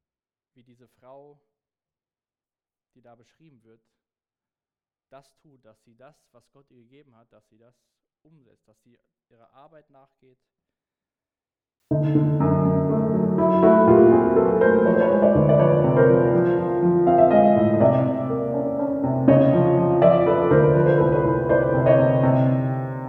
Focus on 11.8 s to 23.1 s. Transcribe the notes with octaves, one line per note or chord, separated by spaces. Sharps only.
D3 D#4
D3
F#2
F#2
A3
F#3
F#3 E4
A3 E4 F#4
A#2 F4 G4
C4 F#4 G#4
F#3 A4 B4
A3 A#4 C5
F3 C#5
C5
B4 C#5
G#3
C5 D5
D2
D5
F3 B4 C#5
C3
A#4 C5
F3
F3
F3
F3
C4 F5
E5
G#3 D#5 F5
A2
D#5
C3 D5 E5
C3
A#3
C#4
C#4
C3
C#3 C#5 D#5
F3
F3
F3 D5 E5
F3 A4 B4
D2 A#4 C5
F3 B4
C5
C2 A4 B4
B4 C#5
C2
C2 C5 D5
C3
C#5 D#5
C3
C3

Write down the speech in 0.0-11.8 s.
wie diese Frau, die da beschrieben wird, das tut, dass sie das, was Gott ihr gegeben hat, dass sie das umsetzt, dass sie ihrer Arbeit nachgeht.